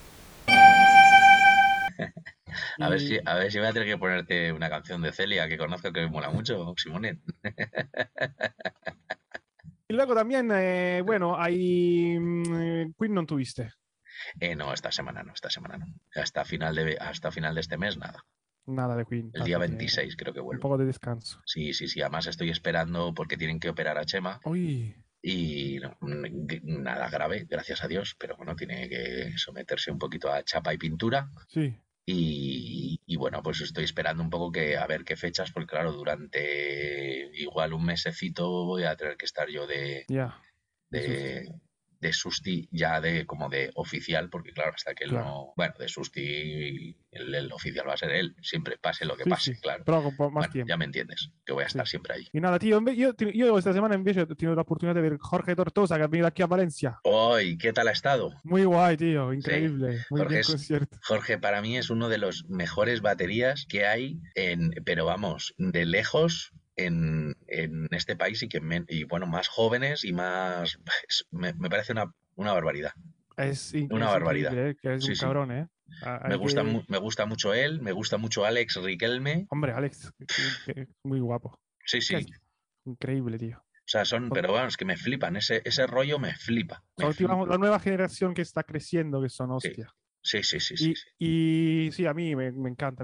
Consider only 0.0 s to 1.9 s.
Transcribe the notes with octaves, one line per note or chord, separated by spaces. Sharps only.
G5